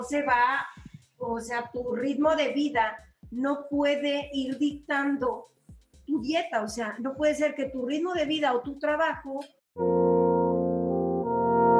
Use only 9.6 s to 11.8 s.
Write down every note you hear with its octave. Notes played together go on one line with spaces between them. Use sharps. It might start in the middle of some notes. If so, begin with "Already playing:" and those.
F2 F3 A#3 A#4
C5
G4
F2 C3 F3 A#3 A#4